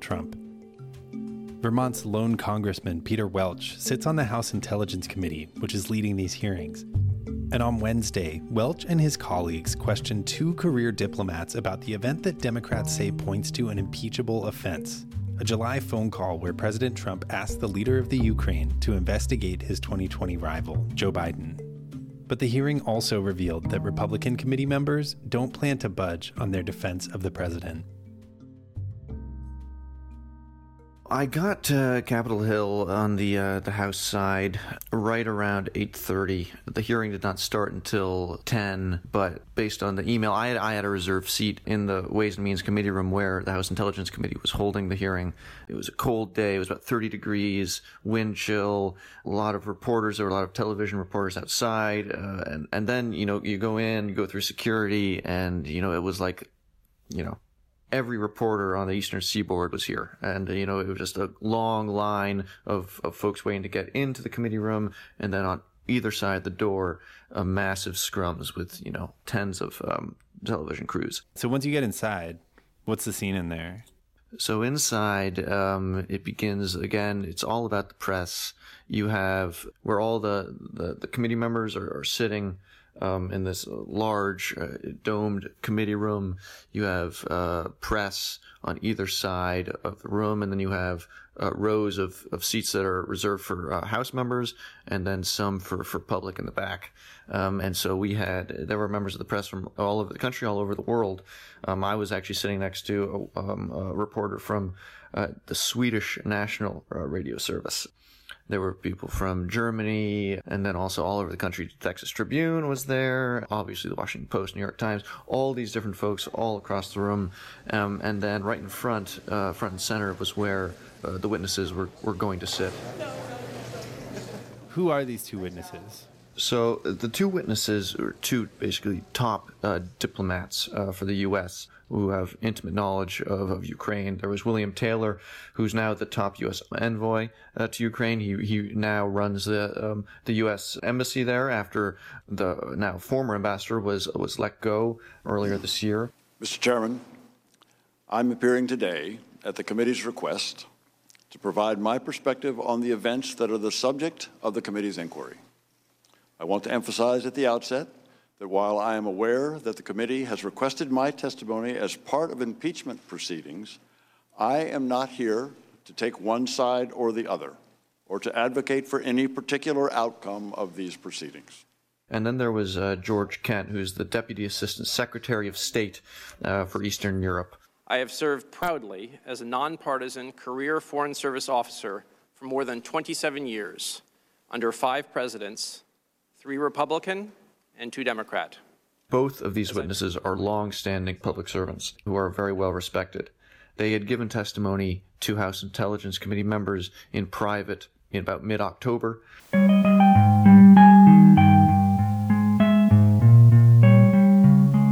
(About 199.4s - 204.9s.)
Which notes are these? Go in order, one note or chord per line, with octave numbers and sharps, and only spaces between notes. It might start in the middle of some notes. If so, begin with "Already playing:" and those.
G3 C#5
D#5
G3 D#5
G5
G#2
G3
G3 G#5
D#3
G2 G5
G2
G#2
G#3
G#3 E5
G#2
A#2
A#2
G3 C#5
G3
C#3
G#3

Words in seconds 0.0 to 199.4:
Trump. Vermont's lone congressman, Peter Welch, sits on the House Intelligence Committee, which is leading these hearings. And on Wednesday, Welch and his colleagues questioned two career diplomats about the event that Democrats say points to an impeachable offense a July phone call where President Trump asked the leader of the Ukraine to investigate his 2020 rival, Joe Biden. But the hearing also revealed that Republican committee members don't plan to budge on their defense of the president. I got to Capitol Hill on the uh, the House side right around eight thirty. The hearing did not start until ten, but based on the email, I had I had a reserved seat in the Ways and Means Committee room where the House Intelligence Committee was holding the hearing. It was a cold day. It was about thirty degrees, wind chill. A lot of reporters. There were a lot of television reporters outside, uh, and and then you know you go in, you go through security, and you know it was like, you know every reporter on the eastern seaboard was here and you know it was just a long line of, of folks waiting to get into the committee room and then on either side of the door uh, massive scrums with you know tens of um, television crews So once you get inside, what's the scene in there? so inside, um, it begins again. It's all about the press. You have where all the the, the committee members are, are sitting um, in this large uh, domed committee room. You have uh, press on either side of the room, and then you have uh, rows of, of seats that are reserved for uh, House members, and then some for, for public in the back. Um, and so we had there were members of the press from all over the country, all over the world. Um, I was actually sitting next to a, um, a reporter from uh, the Swedish National uh, Radio Service. There were people from Germany and then also all over the country. The Texas Tribune was there, obviously the Washington Post, New York Times, all these different folks all across the room. Um, and then right in front, uh, front and center was where uh, the witnesses were, were going to sit. Who are these two witnesses? So the two witnesses or two basically top uh, diplomats uh, for the U.S. who have intimate knowledge of, of Ukraine. There was William Taylor, who's now the top U.S. envoy uh, to Ukraine. He he now runs the um, the U.S. embassy there after the now former ambassador was was let go earlier this year. Mr. Chairman, I'm appearing today at the committee's request to provide my perspective on the events that are the subject of the committee's inquiry. I want to emphasize at the outset that while I am aware that the committee has requested my testimony as part of impeachment proceedings, I am not here to take one side or the other, or to advocate for any particular outcome of these proceedings. And then there was uh, George Kent, who's the Deputy Assistant Secretary of State uh, for Eastern Europe. I have served proudly as a nonpartisan career Foreign Service officer for more than 27 years under five presidents, three Republican and two Democrat. Both of these witnesses are long-standing public servants who are very well respected. They had given testimony to House Intelligence Committee members in private in about mid-October,